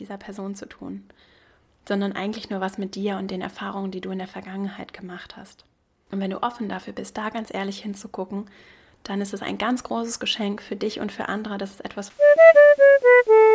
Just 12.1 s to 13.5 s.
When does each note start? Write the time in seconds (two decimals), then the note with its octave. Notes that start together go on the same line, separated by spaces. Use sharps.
12.20 D5
12.37 E5
12.55 D5
12.79 C#5
13.03 B4
13.28 A4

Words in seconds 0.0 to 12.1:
dieser Person zu tun, sondern eigentlich nur was mit dir und den Erfahrungen, die du in der Vergangenheit gemacht hast. Und wenn du offen dafür bist, da ganz ehrlich hinzugucken, dann ist es ein ganz großes Geschenk für dich und für andere. Das ist etwas,